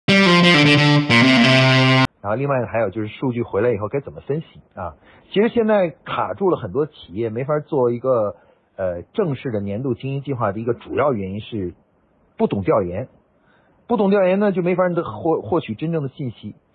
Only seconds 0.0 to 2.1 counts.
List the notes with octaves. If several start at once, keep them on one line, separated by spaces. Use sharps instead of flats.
G3
F3
F3
D3
D3
D3
A#2
C3
A#2
C3